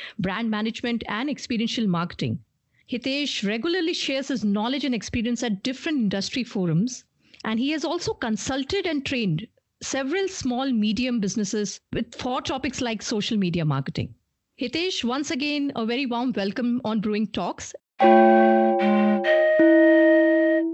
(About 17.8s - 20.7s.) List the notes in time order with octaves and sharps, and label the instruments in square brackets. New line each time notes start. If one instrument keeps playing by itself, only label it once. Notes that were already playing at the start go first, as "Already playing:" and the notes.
[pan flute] A3 [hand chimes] F4 C#5 G5
[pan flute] G#3
D#5
[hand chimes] E4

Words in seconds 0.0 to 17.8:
brand management, and experiential marketing. Hitesh regularly shares his knowledge and experience at different industry forums, and he has also consulted and trained several small medium businesses with four topics like social media marketing. Hitesh, once again, a very warm welcome on Brewing Talks.